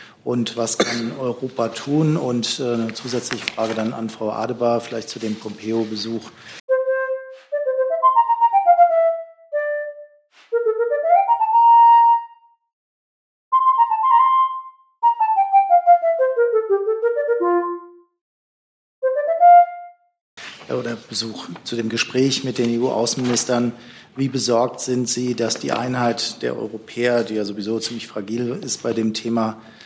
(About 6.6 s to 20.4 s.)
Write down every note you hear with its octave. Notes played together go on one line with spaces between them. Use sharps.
C5
C5
D5
C5
C5
E5
C6
A#5
A#5
A#5
G5
F5
F5
E5
D5
A#4
A4
A#4
D5
E5
F5
G5
A#5
A5
A#5
C6
C6
A#5
A5
C6
A#5
C6
A#5
A5
G5
G5
F5
F5
E5
C5
A#4
A4
G4
A4
A#4
D5
A#4
F4
C5
D5
E5
F5